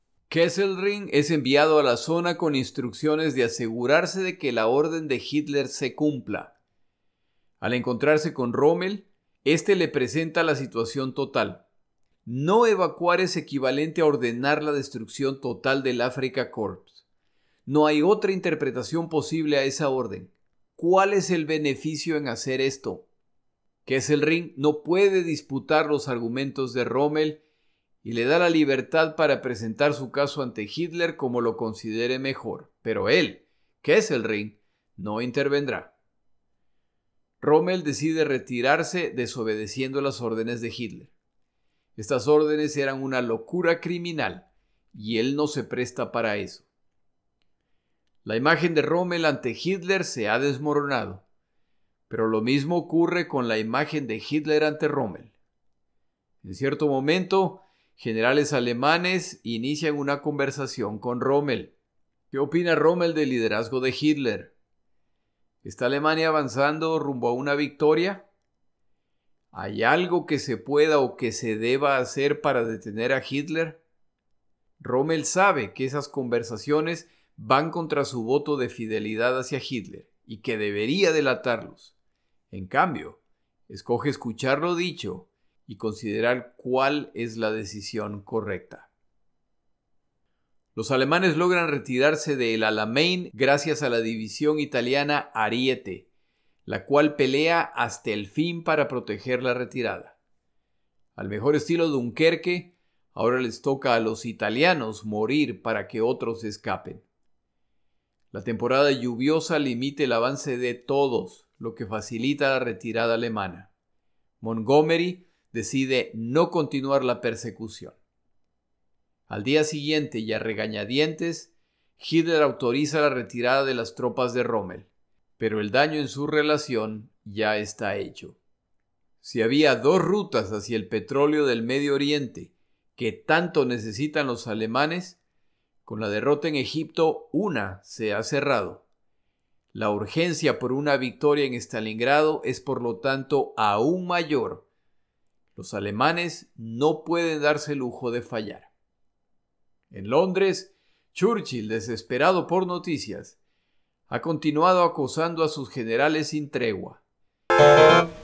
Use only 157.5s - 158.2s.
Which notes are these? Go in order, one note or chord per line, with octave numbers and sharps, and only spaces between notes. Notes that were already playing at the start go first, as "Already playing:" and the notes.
Already playing: F4 A4 C5 F5 G#5
D3
D#3
E3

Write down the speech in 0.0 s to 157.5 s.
Kesselring es enviado a la zona con instrucciones de asegurarse de que la orden de Hitler se cumpla. Al encontrarse con Rommel, éste le presenta la situación total. No evacuar es equivalente a ordenar la destrucción total del Africa Corps. No hay otra interpretación posible a esa orden. ¿Cuál es el beneficio en hacer esto? Kesselring no puede disputar los argumentos de Rommel y le da la libertad para presentar su caso ante Hitler como lo considere mejor, pero él, que es el ring, no intervendrá. Rommel decide retirarse desobedeciendo las órdenes de Hitler. Estas órdenes eran una locura criminal y él no se presta para eso. La imagen de Rommel ante Hitler se ha desmoronado, pero lo mismo ocurre con la imagen de Hitler ante Rommel. En cierto momento, generales alemanes inician una conversación con Rommel. ¿Qué opina Rommel del liderazgo de Hitler? ¿Está Alemania avanzando rumbo a una victoria? ¿Hay algo que se pueda o que se deba hacer para detener a Hitler? Rommel sabe que esas conversaciones van contra su voto de fidelidad hacia Hitler y que debería delatarlos. En cambio, escoge escuchar lo dicho y considerar cuál es la decisión correcta. Los alemanes logran retirarse de El Alamein gracias a la división italiana Ariete, la cual pelea hasta el fin para proteger la retirada. Al mejor estilo Dunkerque, ahora les toca a los italianos morir para que otros escapen. La temporada lluviosa limita el avance de todos, lo que facilita la retirada alemana. Montgomery decide no continuar la persecución. Al día siguiente y a regañadientes, Hitler autoriza la retirada de las tropas de Rommel, pero el daño en su relación ya está hecho. Si había dos rutas hacia el petróleo del Medio Oriente que tanto necesitan los alemanes, con la derrota en Egipto una se ha cerrado. La urgencia por una victoria en Stalingrado es por lo tanto aún mayor los alemanes no pueden darse el lujo de fallar. En Londres, Churchill, desesperado por noticias, ha continuado acosando a sus generales sin tregua.